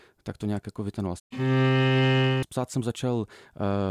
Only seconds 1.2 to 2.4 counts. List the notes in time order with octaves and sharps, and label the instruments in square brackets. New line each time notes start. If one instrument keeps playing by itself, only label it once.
[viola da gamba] C3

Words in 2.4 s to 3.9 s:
Psát jsem začal uh,